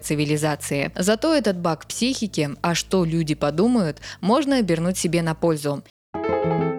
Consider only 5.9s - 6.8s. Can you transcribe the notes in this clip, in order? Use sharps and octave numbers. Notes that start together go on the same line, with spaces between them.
E4 G#4
A4
G#4 C5
E3 A4
G#4
C4 A4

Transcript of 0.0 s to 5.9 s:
цивилизации. Зато этот баг психики, а что люди подумают, можно обернуть себе на пользу.